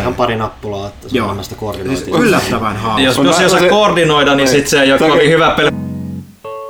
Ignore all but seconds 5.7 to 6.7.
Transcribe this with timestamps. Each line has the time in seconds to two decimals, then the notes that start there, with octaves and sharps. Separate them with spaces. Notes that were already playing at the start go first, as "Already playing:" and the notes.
Already playing: F#2 C#3 G#3 B3 D#4
6.44 A4 C#5